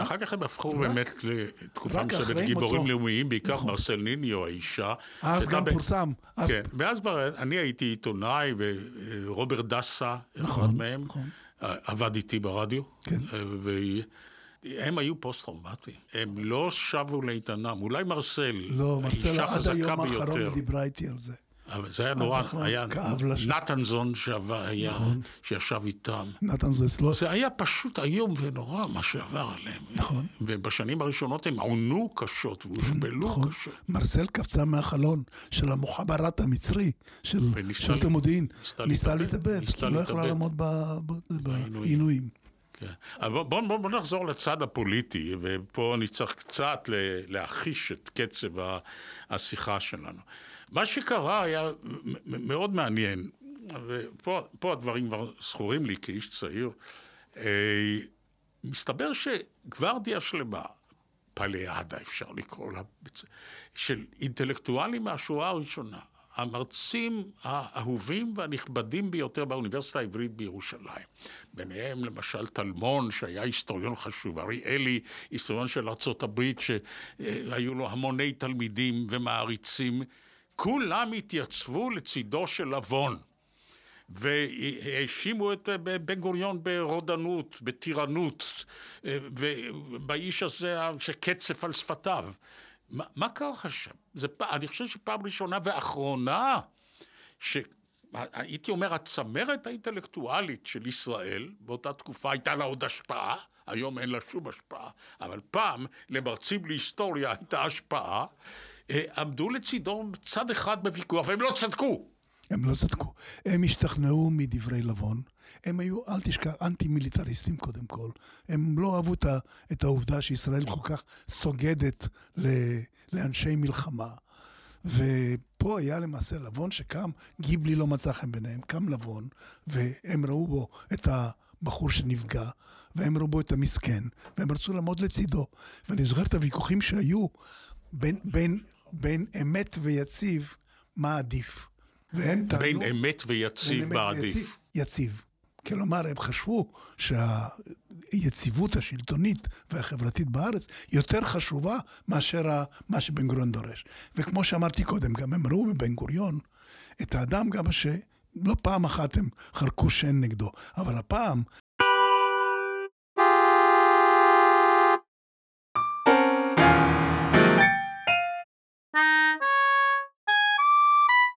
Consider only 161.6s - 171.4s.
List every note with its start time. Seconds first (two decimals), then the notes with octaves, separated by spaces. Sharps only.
161.80 G4 B4 B5
163.18 F4 G4 G#4
165.75 D6
166.06 C4 C#4 A#4 F#5 A5
166.57 D#1 E2 C#4 F4 F5 G#5
167.33 C3 D#3 F3 F#3 G#3 A#3
167.58 G5 A6 C#7
168.07 F5 D#7 F7
168.95 D#4
169.41 C#5
170.28 G#5
170.58 D6
171.09 B5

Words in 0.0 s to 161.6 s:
ואחר כך הם הפכו רק, באמת לתקופה מסוימת גיבורים לאומיים, בעיקר נכון. מרסל ניניו, האישה. אז גם ב... פורסם. אז... כן, ואז כבר אני הייתי עיתונאי, ורוברט דסה, נכון, אחד מהם, נכון. עבד איתי ברדיו. כן. ו... הם היו פוסט-טראומטיים, הם לא שבו לאיתנם, אולי מרסל, לא, מרסל עד היום האחרון דיברה איתי על זה. אבל זה היה נורא, היה נתנזון היה, נכון. שישב איתם. נתנזון אצלו. זה היה פשוט איום ונורא מה שעבר עליהם. נכון. ובשנים הראשונות הם עונו קשות והושפלו נכון. קשות. מרסל קפצה מהחלון של המוחברט המצרי, של שירות המודיעין. ניסתה להתאבד, כי לא יכלה לעמוד בעינויים. כן. בואו בוא, בוא נחזור לצד הפוליטי, ופה אני צריך קצת להחיש את קצב השיחה שלנו. מה שקרה היה מאוד מעניין, ופה הדברים כבר זכורים לי כאיש צעיר. אה, מסתבר שגוורדיה שלמה, פליאדה אפשר לקרוא לה, של אינטלקטואלים מהשואה הראשונה, המרצים האהובים והנכבדים ביותר באוניברסיטה העברית בירושלים. ביניהם למשל טלמון, שהיה היסטוריון חשוב, אריאלי, היסטוריון של ארה"ב, שהיו לו המוני תלמידים ומעריצים. כולם התייצבו לצידו של לבון. והאשימו את בן גוריון ברודנות, בטירנות, ובאיש הזה שקצף על שפתיו. מה, מה קרה שם? אני חושב שפעם ראשונה ואחרונה, שהייתי אומר, הצמרת האינטלקטואלית של ישראל, באותה תקופה הייתה לה עוד השפעה, היום אין לה שום השפעה, אבל פעם למרצים להיסטוריה הייתה השפעה, אה, עמדו לצידו צד אחד בוויכוח, והם לא צדקו. הם לא צדקו. הם השתכנעו מדברי לבון. הם היו, אל תשכח, אנטי-מיליטריסטים קודם כל. הם לא אהבו את העובדה שישראל כל כך סוגדת לאנשי מלחמה. ופה היה למעשה לבון שקם, גיבלי לא מצא חן ביניהם, קם לבון, והם ראו בו את הבחור שנפגע, והם ראו בו את המסכן, והם רצו לעמוד לצידו. ואני זוכר את הוויכוחים שהיו בין, בין, בין אמת ויציב, מה עדיף. והם טענו... בין אמת ויציב, עדיף. יציב. כלומר, הם חשבו שהיציבות השלטונית והחברתית בארץ יותר חשובה מאשר מה שבן גוריון דורש. וכמו שאמרתי קודם, גם הם ראו בבן גוריון את האדם גם ש... לא פעם אחת הם חרקו שן נגדו, אבל הפעם,